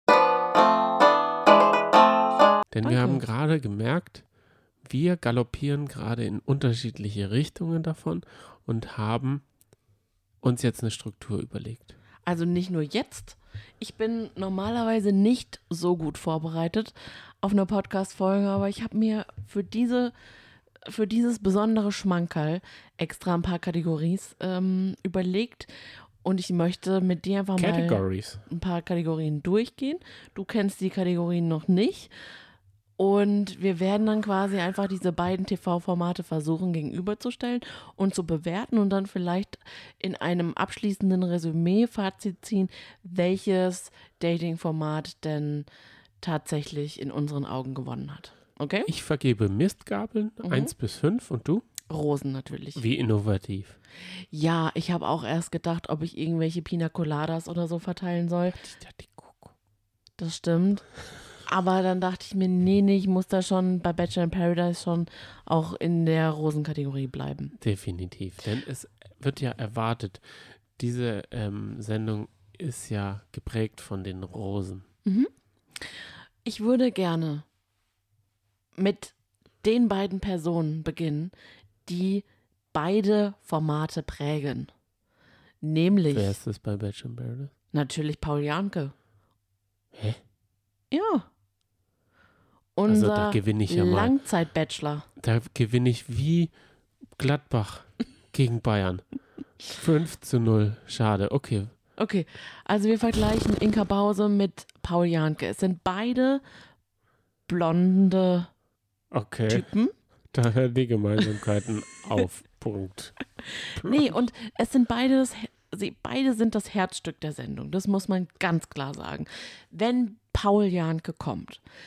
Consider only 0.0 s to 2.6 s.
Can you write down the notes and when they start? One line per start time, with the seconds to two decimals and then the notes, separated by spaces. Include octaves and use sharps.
0.08 F3 B3 D4 B4
0.55 F3 A3 C4
1.00 E3 B3 D4 A4
1.47 E3 G#3 D4 B4
1.60 C5
1.73 B4
1.93 F3 A3 C4 A4
2.39 G#3 D4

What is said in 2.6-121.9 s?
Denn danke. wir haben gerade gemerkt, wir galoppieren gerade in unterschiedliche Richtungen davon und haben uns jetzt eine Struktur überlegt. Also nicht nur jetzt. Ich bin normalerweise nicht so gut vorbereitet auf eine Podcast-Folge, aber ich habe mir für diese für dieses besondere Schmankerl extra ein paar Kategories ähm, überlegt und ich möchte mit dir einfach mal Categories. ein paar Kategorien durchgehen. Du kennst die Kategorien noch nicht. Und wir werden dann quasi einfach diese beiden TV-Formate versuchen gegenüberzustellen und zu bewerten und dann vielleicht in einem abschließenden Resümee Fazit ziehen, welches Dating-Format denn tatsächlich in unseren Augen gewonnen hat. Okay? Ich vergebe Mistgabeln, Mhm. 1 bis 5 und du? Rosen natürlich. Wie innovativ. Ja, ich habe auch erst gedacht, ob ich irgendwelche Pina Coladas oder so verteilen soll. Das stimmt. Aber dann dachte ich mir, nee, nee, ich muss da schon bei Bachelor in Paradise schon auch in der Rosenkategorie bleiben. Definitiv. Denn es wird ja erwartet, diese ähm, Sendung ist ja geprägt von den Rosen. Ich würde gerne mit den beiden Personen beginnen, die beide Formate prägen. Nämlich Wer ist das bei Bachelor in Paradise? natürlich Paul Janke. Hä? Ja. Also Unser da gewinne ich ja mal. Langzeit-Bachelor. Da gewinne ich wie Gladbach gegen Bayern. 5 zu 0. Schade. Okay. Okay, also wir vergleichen Inka Bause mit Paul Janke. Es sind beide blonde Okay. Typen. Da die Gemeinsamkeiten auf. Punkt. Nee, und es sind beides, sie beide sind das Herzstück der Sendung. Das muss man ganz klar sagen. Wenn Paul Janke kommt,